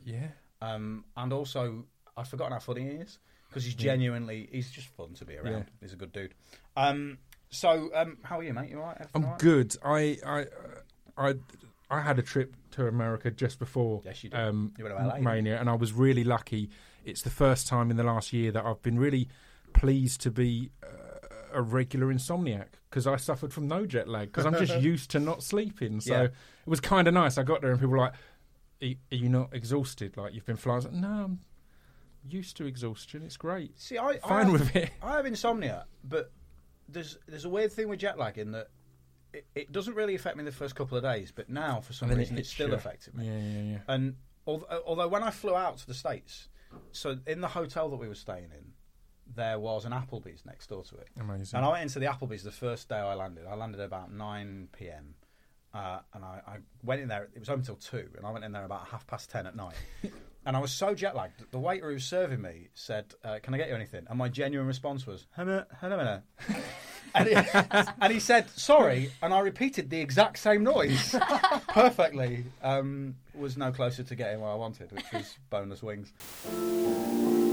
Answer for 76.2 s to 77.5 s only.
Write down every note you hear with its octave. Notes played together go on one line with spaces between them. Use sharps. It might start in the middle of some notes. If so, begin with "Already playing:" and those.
F3 A3 E4 A4
A#2 G3 D4 G4
D3 F3 A3 C4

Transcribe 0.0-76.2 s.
Yeah. Um, and also I'd forgotten how funny he is because he's genuinely he's just fun to be around. Yeah. He's a good dude. Um, so um, how are you, mate? You all right? Everything I'm all right? good. I I I I had a trip to America just before Yes, you did. um, You went to LA, Mania, and I was really lucky. It's the first time in the last year that I've been really pleased to be uh, a regular insomniac because I suffered from no jet lag because I'm just used to not sleeping. So Yeah. it was kind of nice. I got there and people were like, "Are you not exhausted? Like you've been flying?" I was like, no, I'm used to exhaustion. It's great. See, I, I Fine have, with it. I have insomnia, but there's there's a weird thing with jet lag in that it, it doesn't really affect me the first couple of days, but now for some then it reason it's still you. affecting me. Yeah, yeah, yeah. And although, although when I flew out to the states, so in the hotel that we were staying in, there was an Applebee's next door to it. Amazing. And I went into the Applebee's the first day I landed. I landed at about nine p.m. Uh, and I, I went in there. It was open till two, and I went in there about half past ten at night. and I was so jet lagged. that The waiter who was serving me said, uh, "Can I get you anything?" And my genuine response was, "Hang on hang on and, he, and he said, "Sorry," and I repeated the exact same noise perfectly. Um, was no closer to getting what I wanted, which was bonus wings.